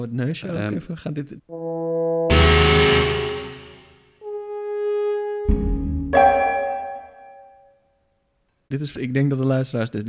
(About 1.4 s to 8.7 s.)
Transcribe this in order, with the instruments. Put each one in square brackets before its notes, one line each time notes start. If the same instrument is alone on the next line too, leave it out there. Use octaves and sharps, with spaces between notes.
[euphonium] E3
[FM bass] D#2 [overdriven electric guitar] C3 F#3 [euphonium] G#4
[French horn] G#4
[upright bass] D#2 C#4
[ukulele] C#5 E5 G5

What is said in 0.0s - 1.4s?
we het neusje ook Ehm. even? Gaan dit,